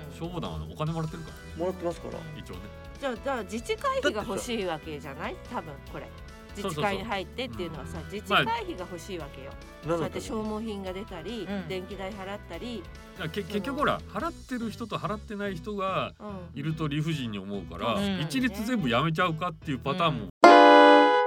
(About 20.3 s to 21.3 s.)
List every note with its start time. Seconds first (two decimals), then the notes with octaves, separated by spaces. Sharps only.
20.44 D4 F4 G#4 B4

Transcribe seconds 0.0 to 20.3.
消防団はねお金もらってるからね。もらってますから。一応ね。じゃあじゃあ自治会費が欲しいわけじゃない？多分これ自治会に入ってっていうのはさ自治会費が欲しいわけよ、そうやって消耗品が出たり、うん。電気代払ったり、結局ほら払ってる人と払ってない人がうん。いると理不尽に思うから、うん。一律全部やめちゃうかっていうパターンも、うん。